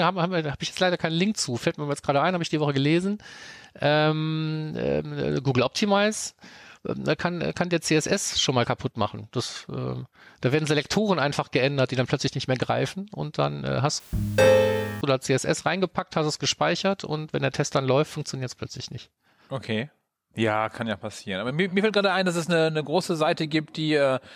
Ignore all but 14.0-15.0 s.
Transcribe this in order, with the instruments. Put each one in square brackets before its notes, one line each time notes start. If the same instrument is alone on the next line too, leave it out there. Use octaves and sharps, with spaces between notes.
[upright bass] G#2
[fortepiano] E2 [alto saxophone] A4 [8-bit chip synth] C5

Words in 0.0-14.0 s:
Haben wir, hab ich jetzt leider keinen Link zu. Fällt mir jetzt gerade ein, habe ich die Woche gelesen. Ähm, ähm, Google Optimize da kann, kann der CSS schon mal kaputt machen. Das, ähm, da werden Selektoren einfach geändert, die dann plötzlich nicht mehr greifen und dann äh, hast